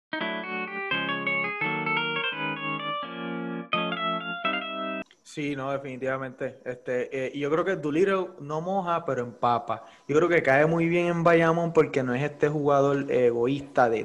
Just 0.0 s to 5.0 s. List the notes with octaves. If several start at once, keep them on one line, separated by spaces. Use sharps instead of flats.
D#4
F#3 A3 D4 E4
F#4
G4
C#3 F3 G#3 C#4 C5
C#5
C#5
G#4
D#3 F#3 A#3 A4
A4
A#4
C#5
C5
D#3 G#3 C#4 B4
C#5
D5
F3 A#3 C#4
F3 A3 C#4 D#5
F5
E5
F5
G3 C4 D#4 E5
F5
E5